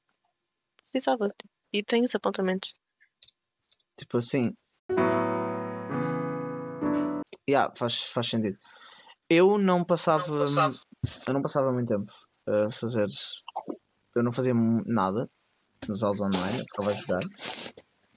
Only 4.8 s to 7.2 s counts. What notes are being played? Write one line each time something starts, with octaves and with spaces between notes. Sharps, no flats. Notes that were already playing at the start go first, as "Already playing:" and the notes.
F#4
A2 F#3 B3 E4
C#3 E3 B3
D3 F#3 B3 D4 E4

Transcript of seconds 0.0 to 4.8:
precisava. E tenho os apontamentos. Tipo assim,